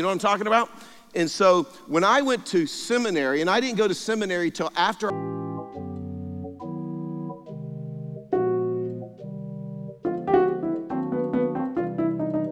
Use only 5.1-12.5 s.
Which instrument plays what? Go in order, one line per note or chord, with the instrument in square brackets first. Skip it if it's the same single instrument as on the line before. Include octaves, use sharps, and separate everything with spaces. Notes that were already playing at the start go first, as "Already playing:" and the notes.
Already playing: [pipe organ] A2 E3 G#3 C#4 F4 [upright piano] G4
[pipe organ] F#2 D3 F#3 B3
D#3 F#3 B3 E4
C3 D#3 G#3
[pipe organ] A#2 F3 G#3 B3 [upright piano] F#4
[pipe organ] C3 D#3 G3
[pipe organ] D3 F3 G#3 B3 [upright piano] F4
[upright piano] G4
F#4
E4
[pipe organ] D#3 F#3 A#3 D4 F#4 [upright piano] C4
[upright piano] B3
B3
C4
[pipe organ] C3 E3 G3 [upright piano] F4
[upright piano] E4
D#4
D#4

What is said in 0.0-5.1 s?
You know what I'm talking about? And so when I went to seminary, and I didn't go to seminary till after